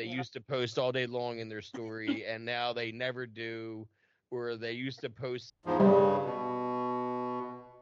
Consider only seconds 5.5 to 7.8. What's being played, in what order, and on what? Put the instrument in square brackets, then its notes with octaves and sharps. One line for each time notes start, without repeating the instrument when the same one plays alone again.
[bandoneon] E2 G#2 F3
[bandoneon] G2 C#3 [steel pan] G3
[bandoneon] B2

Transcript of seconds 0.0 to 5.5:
they yeah. used to post all day long in their story and now they never do or they used to post